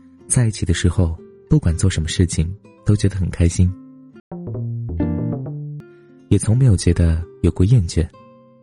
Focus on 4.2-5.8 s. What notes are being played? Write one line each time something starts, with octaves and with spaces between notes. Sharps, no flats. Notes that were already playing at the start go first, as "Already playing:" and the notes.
F3
A2
A#2
E2
F2 E3 A#3 D4
A#2
C3
D3